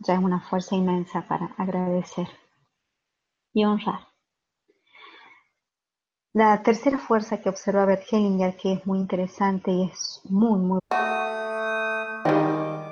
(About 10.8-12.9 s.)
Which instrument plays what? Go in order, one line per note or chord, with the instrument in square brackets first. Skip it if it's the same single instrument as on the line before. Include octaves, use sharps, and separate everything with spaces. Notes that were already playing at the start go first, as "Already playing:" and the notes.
[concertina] A3 D#6 [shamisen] F#4
[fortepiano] D#3 D#5 [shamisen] G3 G#3 [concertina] D6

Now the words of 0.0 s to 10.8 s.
ya es una fuerza inmensa para agradecer y honrar. La tercera fuerza que observa Bert Hellinger, que es muy interesante y es muy, muy